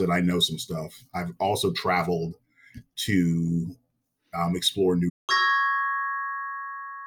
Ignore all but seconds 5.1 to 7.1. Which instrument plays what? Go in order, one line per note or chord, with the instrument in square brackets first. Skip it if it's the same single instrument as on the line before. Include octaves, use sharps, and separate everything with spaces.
[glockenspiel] C#6 E6 G#6 A#6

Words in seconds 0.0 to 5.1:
it I know some stuff. I've also traveled to um, explore new